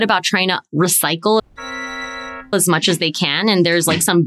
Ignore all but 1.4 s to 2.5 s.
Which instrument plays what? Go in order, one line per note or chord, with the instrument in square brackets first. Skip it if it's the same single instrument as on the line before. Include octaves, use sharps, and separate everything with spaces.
[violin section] C4 B6 [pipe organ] A#4 C#5 E5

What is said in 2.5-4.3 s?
as much as they can. And there's like some